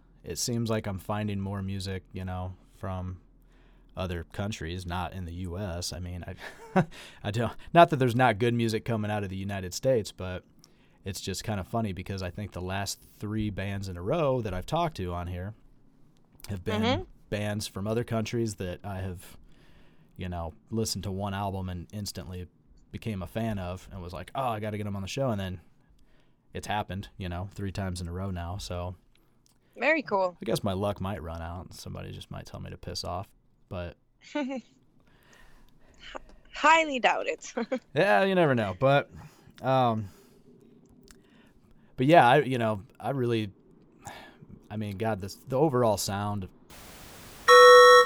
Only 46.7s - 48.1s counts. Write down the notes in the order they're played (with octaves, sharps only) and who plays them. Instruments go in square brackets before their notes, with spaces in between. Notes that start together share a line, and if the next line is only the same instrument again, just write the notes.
[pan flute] B4 [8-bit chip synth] C#6 E6 A#6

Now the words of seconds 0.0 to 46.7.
it seems like i'm finding more music you know from other countries not in the us i mean i i don't not that there's not good music coming out of the united states but it's just kind of funny because i think the last three bands in a row that i've talked to on here have been Mhm. bands from other countries that i have you know listened to one album and instantly became a fan of and was like, oh, I got to get them on the show. And then it's happened, you know, three times in a row now. So very cool I guess my luck might run out and somebody just might tell me to piss off. But highly doubt it yeah, you never know. But, um, but yeah, I, you know, I really, I mean, God, this, the overall sound